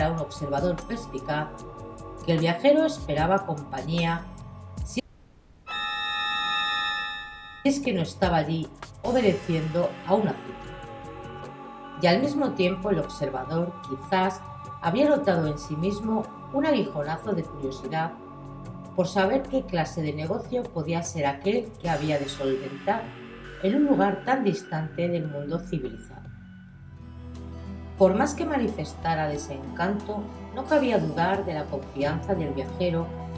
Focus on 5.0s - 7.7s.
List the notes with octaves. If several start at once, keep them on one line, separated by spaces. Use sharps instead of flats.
G#5 D#6 E6 A6 A#6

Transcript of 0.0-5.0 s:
a un observador perspicaz que el viajero esperaba compañía si